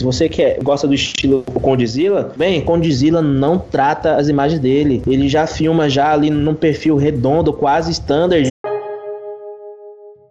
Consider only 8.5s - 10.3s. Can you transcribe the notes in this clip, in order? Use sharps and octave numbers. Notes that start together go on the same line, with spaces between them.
G#4 D#5 G#5